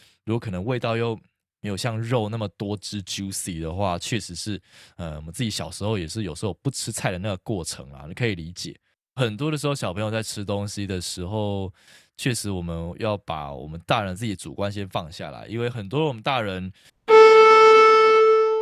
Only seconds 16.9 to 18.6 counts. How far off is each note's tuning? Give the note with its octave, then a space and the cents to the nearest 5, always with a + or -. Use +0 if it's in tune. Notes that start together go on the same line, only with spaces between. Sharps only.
A4 +0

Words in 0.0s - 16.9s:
如果可能味道又 没有像肉那么多汁 juicy 的话，确实是 呃我们自己小时候也是有时候不吃菜的那个过程啊，你可以理解。很多的时候，小朋友在吃东西的时候，确实我们要把我们大人自己的主观先放下来，因为很多我们大人